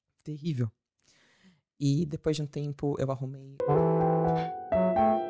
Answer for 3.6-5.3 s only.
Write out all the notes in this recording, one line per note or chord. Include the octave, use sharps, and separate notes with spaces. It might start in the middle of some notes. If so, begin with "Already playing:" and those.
Already playing: B4 C5
D3 G4
E3 A4
G5
F#5
F#3 E5
A3 G5